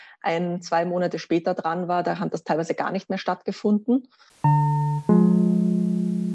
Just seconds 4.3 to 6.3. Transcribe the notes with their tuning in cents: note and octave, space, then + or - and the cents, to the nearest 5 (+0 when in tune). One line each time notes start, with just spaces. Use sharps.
D3 +0 A#5 -40
F3 +40 G#3 +25 F4 +20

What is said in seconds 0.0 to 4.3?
ein, zwei Monate später dran war, da haben das teilweise gar nicht mehr stattgefunden